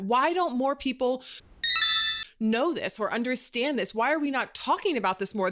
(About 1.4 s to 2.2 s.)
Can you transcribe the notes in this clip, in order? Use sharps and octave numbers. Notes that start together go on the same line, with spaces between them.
A#6
B6
E6
A6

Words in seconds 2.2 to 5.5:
know this or understand this? Why are we not talking about this more?